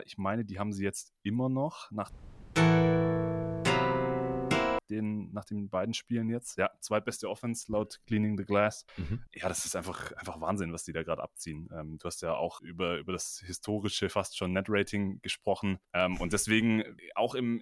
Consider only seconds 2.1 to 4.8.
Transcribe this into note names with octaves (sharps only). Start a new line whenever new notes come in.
A2 E3 A4 A#4 F#5
C3 F#3 B3 B4 F5 A#5
A#3 C4 E4 F5 F#5